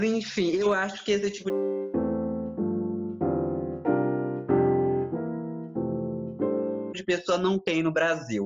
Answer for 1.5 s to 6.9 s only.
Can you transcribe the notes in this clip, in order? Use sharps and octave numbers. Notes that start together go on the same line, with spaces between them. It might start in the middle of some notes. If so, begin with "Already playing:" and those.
Already playing: G3 D4 G4 C5
E2 E3 A3 C4
G2 F3 A3
E2 D3 G3 C4 F4
C3 G3 D4 F4 A#4
F2 C3 G3 D4 G4
E3 A#3 E4 A#4
F2 C3 E3 A3 C4
A2 G3 D4 A4 C5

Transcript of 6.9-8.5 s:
de pessoa não tem no Brasil.